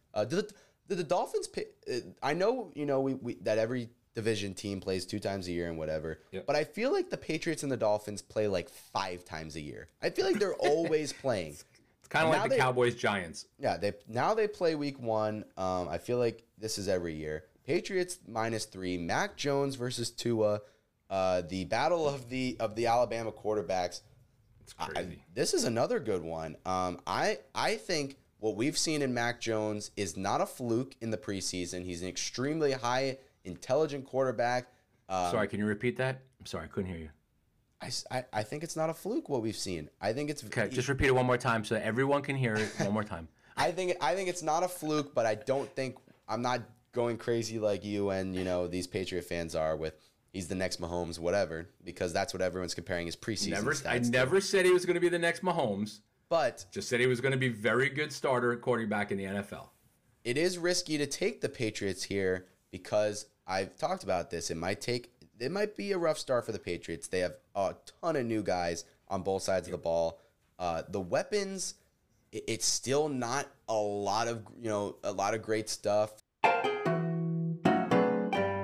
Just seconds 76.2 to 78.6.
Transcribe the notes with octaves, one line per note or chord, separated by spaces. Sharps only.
A#4 C5 F5 G5 A5
G#4 G5
E3 F#4
F3 A3 C#4 D#4 F#4
F#3 G#3 A3 C4 D4 B4
G2 G3 G5